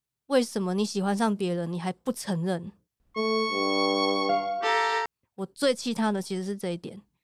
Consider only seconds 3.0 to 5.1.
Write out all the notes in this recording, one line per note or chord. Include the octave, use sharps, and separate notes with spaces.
A3 C#6
G2
F5
G4 A4 A#5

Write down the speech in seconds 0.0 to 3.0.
为什么你喜欢上别人，你还不承认？